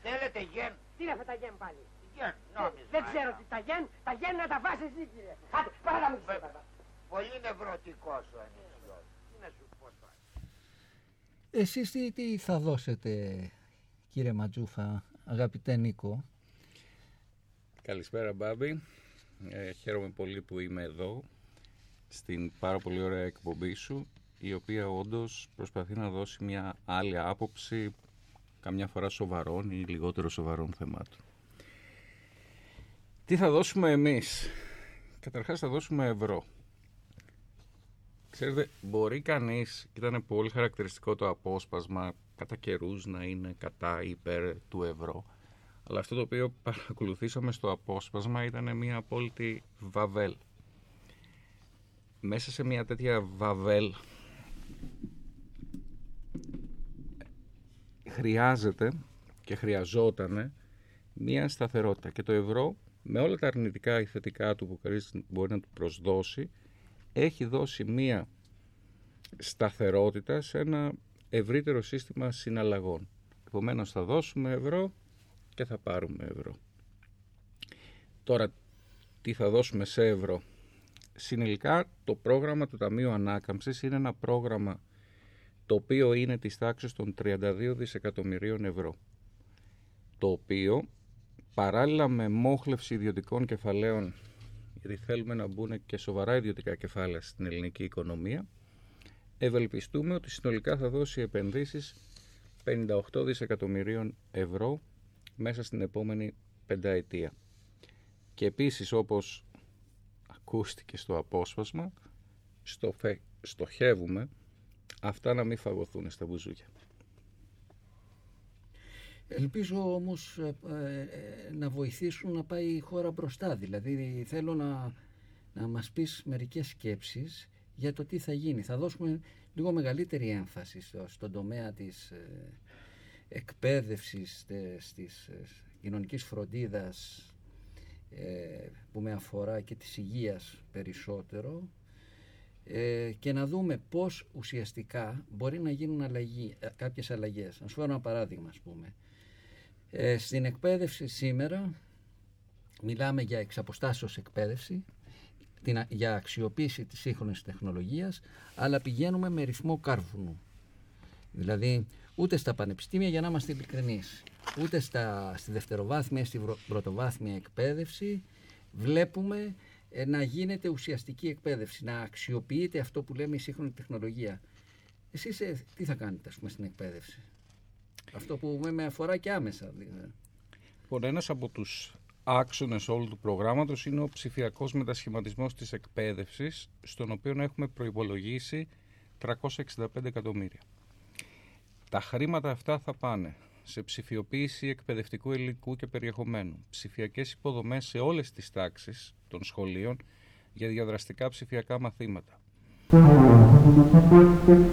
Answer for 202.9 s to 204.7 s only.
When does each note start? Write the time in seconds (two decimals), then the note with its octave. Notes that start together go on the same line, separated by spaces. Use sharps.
202.93 E3
203.04 D3
203.17 C3
203.28 A#2
203.40 A2
203.52 D3
203.64 D3
203.76 D3
203.93 E3
204.11 F3
204.48 F3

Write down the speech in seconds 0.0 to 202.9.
Θέλετε γεν. Τι είναι αυτά τα γεν πάλι; Γεν, νόμιζα. Δεν ξέρω τι τα γεν, τα γεν να τα φας εσύ κύριε. Άντε, πάρε να μην ξέρει Μπαρμπα. Πολύ νευρωτικός ο ανησιός. Τι να σου πω τώρα. Εσείς τι, τι θα δώσετε κύριε Ματζούφα, αγαπητέ Νίκο. Καλησπέρα Μπάμπη. Ε, χαίρομαι πολύ που είμαι εδώ στην πάρα πολύ ωραία εκπομπή σου η οποία όντως προσπαθεί να δώσει μια άλλη άποψη καμιά φορά σοβαρών ή λιγότερο σοβαρών θεμάτων. Τι θα δώσουμε εμείς; Καταρχάς θα δώσουμε ευρώ. Ξέρετε, μπορεί κανείς, και ήταν πολύ χαρακτηριστικό το απόσπασμα, κατά καιρούς να είναι κατά ή υπέρ του ευρώ. Αλλά αυτό το οποίο παρακολουθήσαμε στο απόσπασμα ήταν μια απόλυτη βαβέλ. Μέσα σε μια τέτοια βαβέλ χρειάζεται και χρειαζόταν μια σταθερότητα και το ευρώ με όλα τα αρνητικά ή θετικά του που κανείς μπορεί να του προσδώσει έχει δώσει μία σταθερότητα σε ένα ευρύτερο σύστημα συναλλαγών. Επομένως θα δώσουμε ευρώ και θα πάρουμε ευρώ. Τώρα, τι θα δώσουμε σε ευρώ; Συνολικά, το πρόγραμμα του Ταμείου Ανάκαμψης είναι ένα πρόγραμμα το οποίο είναι της τάξης των 32 δισεκατομμυρίων ευρώ. Το οποίο, παράλληλα με μόχλευση ιδιωτικών κεφαλαίων, γιατί θέλουμε να μπουν και σοβαρά ιδιωτικά κεφάλαια στην ελληνική οικονομία, ευελπιστούμε ότι συνολικά θα δώσει επενδύσεις 58 δισεκατομμυρίων ευρώ μέσα στην επόμενη πενταετία. Και επίσης όπως ακούστηκε στο απόσπασμα, στο στοχεύουμε αυτά να μην φαγωθούν στα μπουζούκια. Ελπίζω όμως ε, ε, να βοηθήσουν να πάει η χώρα μπροστά. Δηλαδή θέλω να, να μας πεις μερικές σκέψεις για το τι θα γίνει. Θα δώσουμε λίγο μεγαλύτερη έμφαση στο, στον τομέα της ε, εκπαίδευσης, της ε, κοινωνικής φροντίδας ε, που με αφορά και της υγείας περισσότερο ε, και να δούμε πώς ουσιαστικά μπορεί να γίνουν αλλαγή, ε, κάποιες αλλαγές. Να σου φέρω ένα παράδειγμα ας πούμε. Ε, στην εκπαίδευση σήμερα μιλάμε για εξαποστάσεως εκπαίδευση, την, για αξιοποίηση της σύγχρονης τεχνολογίας, αλλά πηγαίνουμε με ρυθμό κάρβουνου. Δηλαδή ούτε στα πανεπιστήμια για να είμαστε ειλικρινείς, ούτε στα, στη δευτεροβάθμια, στη πρωτοβάθμια εκπαίδευση βλέπουμε ε, να γίνεται ουσιαστική εκπαίδευση, να αξιοποιείται αυτό που λέμε η σύγχρονη τεχνολογία. Εσείς ε, τι θα κάνετε ας πούμε, στην εκπαίδευση; Αυτό που με αφορά και άμεσα. Δηλαδή. Λοιπόν, ένας από τους άξονες όλου του προγράμματος είναι ο ψηφιακός μετασχηματισμός της εκπαίδευσης, στον οποίο έχουμε προϋπολογίσει 365 εκατομμύρια. Τα χρήματα αυτά θα πάνε σε ψηφιοποίηση εκπαιδευτικού υλικού και περιεχομένου, ψηφιακές υποδομές σε όλες τις τάξεις των σχολείων για διαδραστικά ψηφιακά μαθήματα,